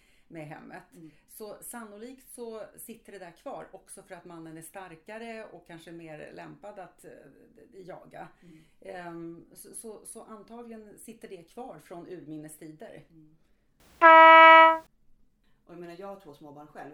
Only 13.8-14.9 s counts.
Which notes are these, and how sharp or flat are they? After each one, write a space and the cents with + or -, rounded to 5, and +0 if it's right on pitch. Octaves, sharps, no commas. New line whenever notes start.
E4 -30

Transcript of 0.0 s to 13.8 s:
med hemmet. Så sannolikt så sitter det där kvar också för att mannen är starkare och kanske mer lämpad att eh, jaga. Ehm, så, så, så antagligen sitter det kvar från urminnes tider.